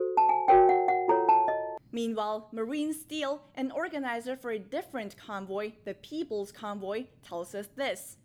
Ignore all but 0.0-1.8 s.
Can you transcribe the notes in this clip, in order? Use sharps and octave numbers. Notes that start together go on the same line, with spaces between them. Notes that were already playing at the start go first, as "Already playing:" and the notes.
Already playing: F#4 A4 C5
A5
G#5
F#4 A#4 C#5 G5
F#5
F#5
F4 A4 C#5 A#5
A5
D#5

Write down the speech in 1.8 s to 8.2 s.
Meanwhile, Maureen Steele, an organizer for a different convoy, the People's Convoy, tells us this.